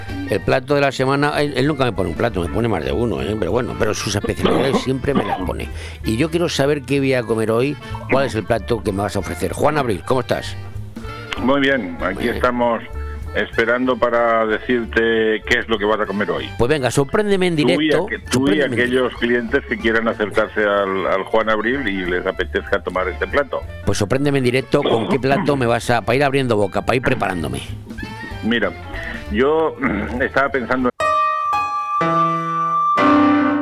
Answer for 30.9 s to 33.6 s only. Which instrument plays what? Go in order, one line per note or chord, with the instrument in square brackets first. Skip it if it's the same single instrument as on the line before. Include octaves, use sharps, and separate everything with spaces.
[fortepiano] D#5 [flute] D6
[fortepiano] G#5
E3
[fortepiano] A#1 G2 D5 [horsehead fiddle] C4 D4